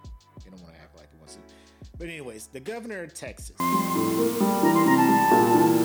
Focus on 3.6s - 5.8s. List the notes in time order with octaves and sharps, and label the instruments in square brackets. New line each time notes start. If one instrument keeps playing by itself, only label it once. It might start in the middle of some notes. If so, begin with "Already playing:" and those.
Already playing: [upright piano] F2 [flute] C6
[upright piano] G3
A2
A#3
G3
[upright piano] E3 [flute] A#5
[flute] C6
[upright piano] C3 [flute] A#5
[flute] A5
[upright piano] G3
A#2
E3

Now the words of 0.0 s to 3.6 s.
I don't want to act like it wants to. But anyways, the governor of Texas.